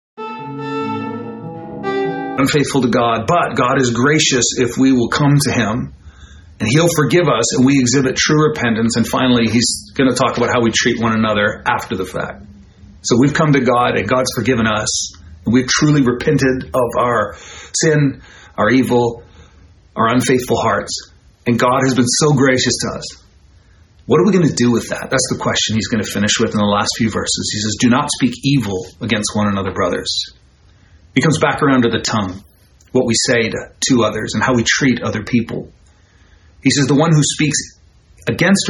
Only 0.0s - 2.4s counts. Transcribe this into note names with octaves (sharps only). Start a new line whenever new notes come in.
A#3 A4
C#3
C#4 A4
A2
A#3
A#2
E3
C#2
C#4 G4
E3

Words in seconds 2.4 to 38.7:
unfaithful to God, but God is gracious if we will come to Him, and He'll forgive us, and we exhibit true repentance. And finally, He's going to talk about how we treat one another after the fact. So we've come to God, and God's forgiven us, we've truly repented of our sin, our evil, our unfaithful hearts, and God has been so gracious to us. What are we going to do with that? That's the question he's going to finish with in the last few verses. He says, Do not speak evil against one another, brothers. He comes back around to the tongue, what we say to, to others, and how we treat other people. He says, The one who speaks against